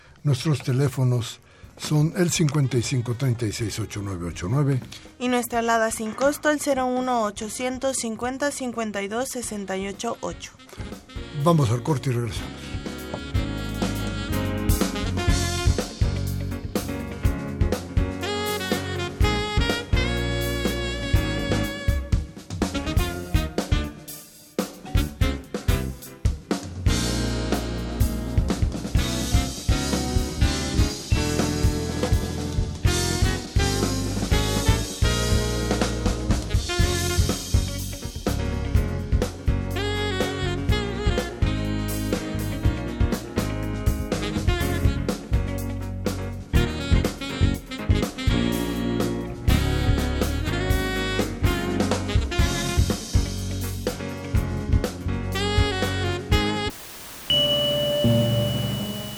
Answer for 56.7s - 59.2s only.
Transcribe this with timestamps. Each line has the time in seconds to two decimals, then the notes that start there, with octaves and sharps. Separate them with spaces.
57.30 D2 C3 D5 F#7
58.04 C#2 G2 A#2
58.73 G#3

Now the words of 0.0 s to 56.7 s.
Nuestros teléfonos son el 55368989 y nuestra alada sin costo el 01850 52 68 8. Vamos al corte y regresamos.